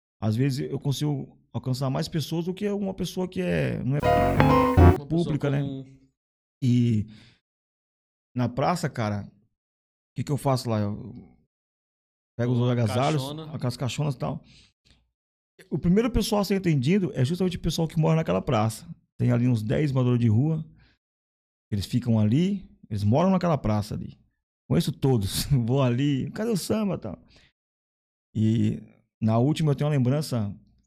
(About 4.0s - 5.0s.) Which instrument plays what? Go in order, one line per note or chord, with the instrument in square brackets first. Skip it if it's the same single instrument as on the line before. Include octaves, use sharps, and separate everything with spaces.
[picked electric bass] D1 [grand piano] B4 D#5 F5
[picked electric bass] F#1
[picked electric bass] G1 C3 C4 [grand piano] D2 G#5
[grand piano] B4 A#5 C6
[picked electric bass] A#1 D3 D#3 [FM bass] F2 [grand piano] F#4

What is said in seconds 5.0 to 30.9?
Uma pública, né? E na praça, cara, o que, que eu faço lá? Eu pego os agasalhos, caixona. aquelas caixonas e tal. O primeiro pessoal a ser atendido é justamente o pessoal que mora naquela praça. Tem ali uns 10 moradores de rua. Eles ficam ali, eles moram naquela praça ali. Conheço todos. Vou ali, cadê o samba e tal? E na última eu tenho uma lembrança.